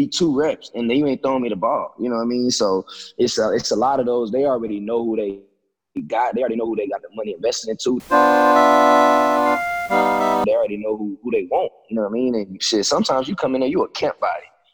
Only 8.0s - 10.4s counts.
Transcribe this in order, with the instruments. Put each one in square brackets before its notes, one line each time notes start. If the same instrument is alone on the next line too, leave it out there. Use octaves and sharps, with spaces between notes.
[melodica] B3 D4 F4 C5
E5
F5
G3 B3 D#4 F5
F5
E5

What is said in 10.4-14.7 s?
They already know who, who they want. You know what I mean? And shit, sometimes you come in there, you a camp body.